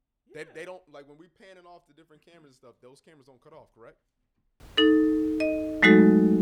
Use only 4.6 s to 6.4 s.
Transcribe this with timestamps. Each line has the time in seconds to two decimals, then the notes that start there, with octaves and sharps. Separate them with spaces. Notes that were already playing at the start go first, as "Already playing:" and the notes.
4.77 D#4 A4
5.40 D#5
5.83 F#3 G#3 A3 D#4 F#4 A4